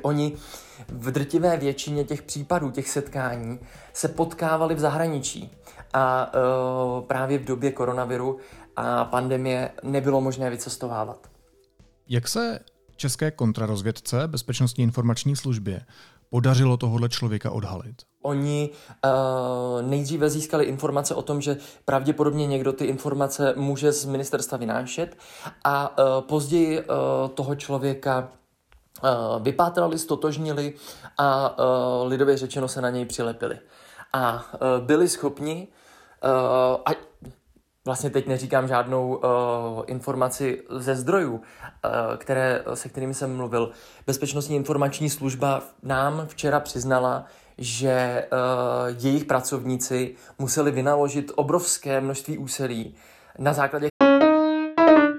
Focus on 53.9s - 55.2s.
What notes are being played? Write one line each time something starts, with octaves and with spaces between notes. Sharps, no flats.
C#4
D#4
E4
D#4
D4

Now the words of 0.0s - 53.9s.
oni v drtivé většině těch případů, těch setkání, se potkávali v zahraničí. A uh, právě v době koronaviru a pandemie nebylo možné vycestovávat. Jak se české kontrarozvědce Bezpečnostní informační službě podařilo tohohle člověka odhalit? Oni uh, nejdříve získali informace o tom, že pravděpodobně někdo ty informace může z ministerstva vynášet a uh, později uh, toho člověka uh, vypátrali, stotožnili a uh, lidově řečeno se na něj přilepili. A uh, byli schopni, uh, a vlastně teď neříkám žádnou uh, informaci ze zdrojů, uh, které, se kterými jsem mluvil. Bezpečnostní informační služba nám včera přiznala, že uh, jejich pracovníci museli vynaložit obrovské množství úsilí, na základě